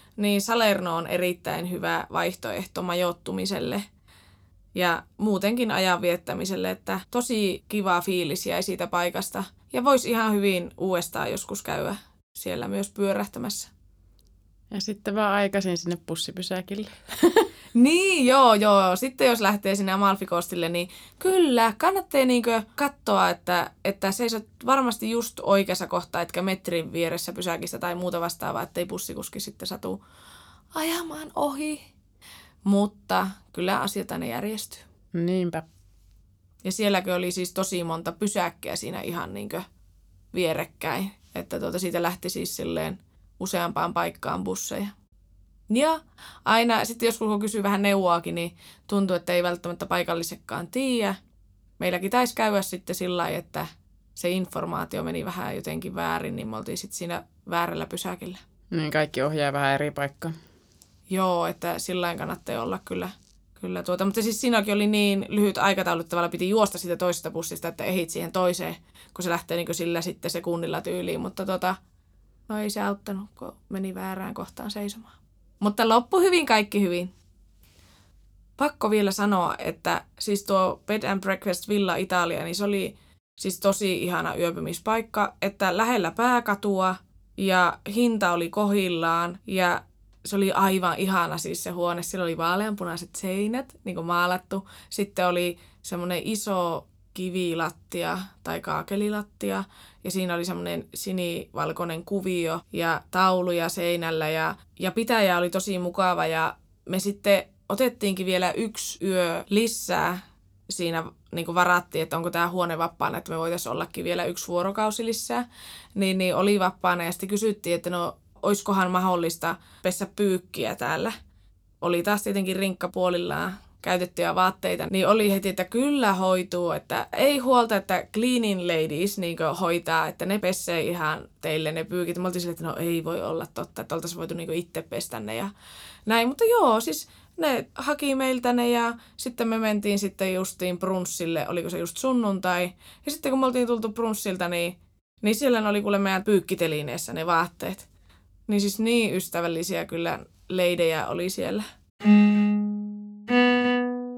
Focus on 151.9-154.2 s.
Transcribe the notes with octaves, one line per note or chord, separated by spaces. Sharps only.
G#3
B3